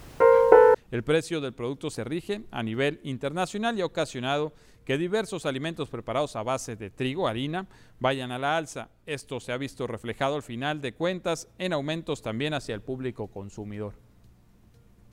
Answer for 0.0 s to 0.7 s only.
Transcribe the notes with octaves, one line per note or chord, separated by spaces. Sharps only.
A#4 C5
A4 B4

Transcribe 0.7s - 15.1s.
El precio del producto se rige a nivel internacional y ha ocasionado que diversos alimentos preparados a base de trigo, harina, vayan a la alza. Esto se ha visto reflejado al final de cuentas en aumentos también hacia el público consumidor.